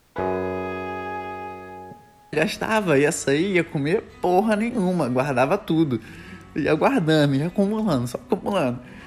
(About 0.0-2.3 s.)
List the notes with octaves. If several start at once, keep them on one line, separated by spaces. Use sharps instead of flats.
F#2 G#4 B4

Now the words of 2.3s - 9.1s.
Gastava, ia sair, ia comer porra nenhuma, guardava tudo. Ia guardando, ia acumulando, só acumulando.